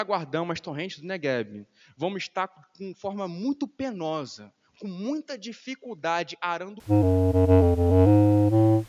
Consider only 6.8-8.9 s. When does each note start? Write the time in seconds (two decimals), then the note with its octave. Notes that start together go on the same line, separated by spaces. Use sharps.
6.89 G#2
7.02 F#2
7.33 F#2
7.47 F#2
7.61 F2
7.76 F2
7.91 F#2
8.06 G#2
8.50 A2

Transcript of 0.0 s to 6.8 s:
aguardamos as torrentes do Negev, vamos estar com forma muito penosa, com muita dificuldade arando